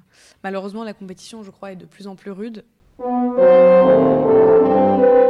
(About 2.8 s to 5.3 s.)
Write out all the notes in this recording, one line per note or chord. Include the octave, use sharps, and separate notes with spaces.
B3
F#3 C4 C5
D#2 A#2 A3 C4
F2 A2 C3 D4 A4
G2 C4
C4 B4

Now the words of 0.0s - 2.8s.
malheureusement, la compétition, je crois, est de plus en plus rude.